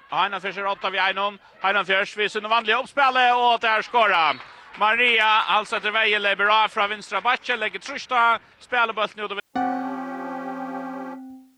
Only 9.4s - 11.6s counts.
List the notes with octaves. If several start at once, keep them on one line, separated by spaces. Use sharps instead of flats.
F3 C4 C#4 G4 F#5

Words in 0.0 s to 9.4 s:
Heinan Fjers er åtta vi einom, Heinan Fjers vi sunne vanlig oppspillet, og det er skåret. Maria, altså etter veien, leber av fra vinstra bakke, legger trusta, spiller bøtten ut av